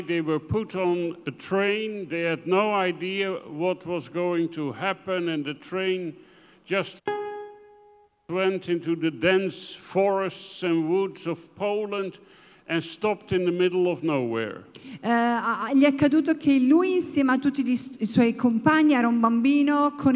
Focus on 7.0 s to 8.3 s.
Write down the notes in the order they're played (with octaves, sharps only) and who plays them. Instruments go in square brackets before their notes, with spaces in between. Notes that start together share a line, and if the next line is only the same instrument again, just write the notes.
[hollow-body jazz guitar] G#4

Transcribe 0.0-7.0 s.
They were put on a train. They had no idea what was going to happen, and the train just